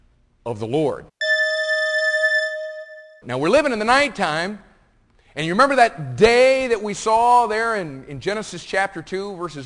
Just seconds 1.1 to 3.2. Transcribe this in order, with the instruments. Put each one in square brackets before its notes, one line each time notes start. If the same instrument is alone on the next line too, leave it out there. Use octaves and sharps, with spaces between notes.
[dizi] D#5 [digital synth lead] A6